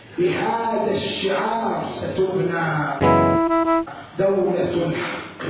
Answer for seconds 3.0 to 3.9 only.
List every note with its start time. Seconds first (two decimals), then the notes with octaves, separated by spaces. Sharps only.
3.01 F#2 C#3 E3 G#3 B3 E4
3.49 E4
3.65 E4